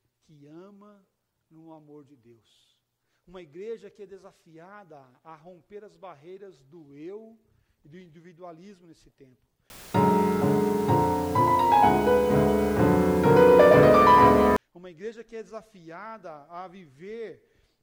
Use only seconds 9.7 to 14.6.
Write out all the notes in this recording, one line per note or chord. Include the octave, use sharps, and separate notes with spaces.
F#2 D3 G#3 A#5
F#2 D3 G#3
F2 D3 F3 A#5
F2 D3 F3 B5
B5
A#5
G#5
D2 D3 G#3 F#5
B4
D2 D3 G#3
F2 D3 F#3
F2 D3 F#3 A#4
B4
B4
D5
D2 D3 G#3 B3 D5
D#5
D6
B5
D2 D3 G#3 B3 B5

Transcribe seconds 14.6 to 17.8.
uma igreja que é desafiada a viver